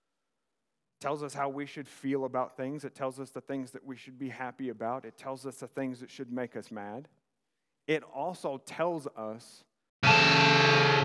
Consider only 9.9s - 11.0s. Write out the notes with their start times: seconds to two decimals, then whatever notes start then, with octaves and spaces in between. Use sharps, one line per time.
10.03 C#3 A4